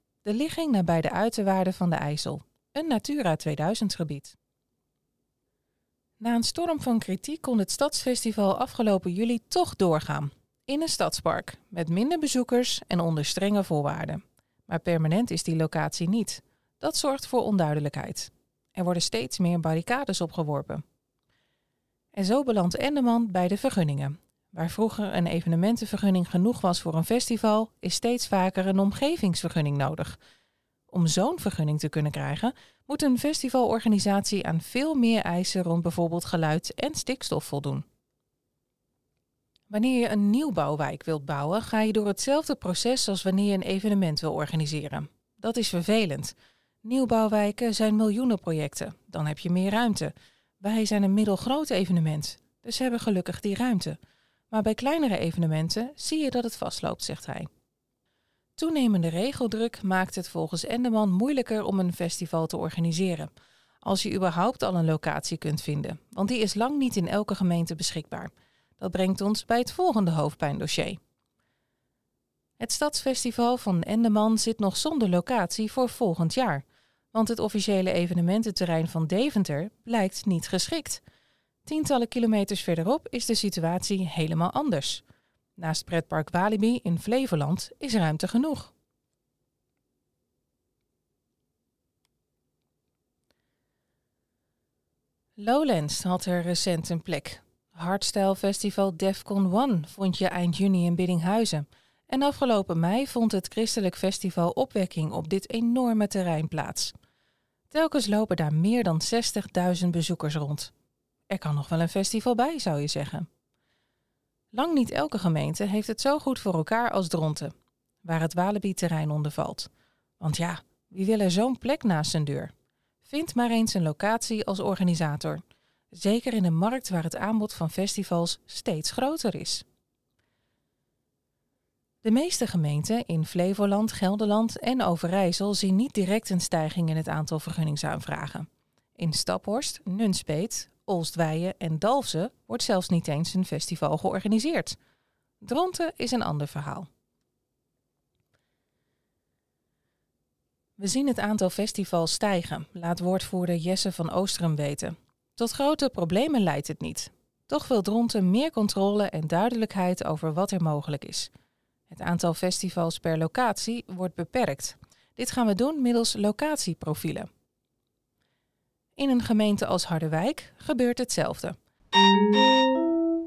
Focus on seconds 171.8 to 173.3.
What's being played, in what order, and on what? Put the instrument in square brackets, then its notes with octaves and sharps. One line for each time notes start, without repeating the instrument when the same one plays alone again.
[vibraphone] G3 G4 [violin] A#5
[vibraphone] G#3 G#4
[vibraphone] C4 C5 [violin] A#5
[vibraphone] E4 E5